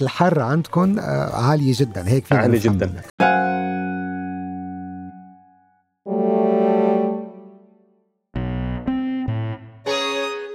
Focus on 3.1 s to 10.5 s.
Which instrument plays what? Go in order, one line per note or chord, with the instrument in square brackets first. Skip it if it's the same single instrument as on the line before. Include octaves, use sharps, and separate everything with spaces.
[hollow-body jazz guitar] F#2 C5 F5 [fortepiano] F#5 G#5
[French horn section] F#3 G3 A3
[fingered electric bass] B1
C4
A2
[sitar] B3 G#4 [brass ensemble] C#4 C#5 [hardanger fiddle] A#5 D#6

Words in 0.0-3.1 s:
الحر عندكم آه، عالية جدا هيك فينا عالية جدا.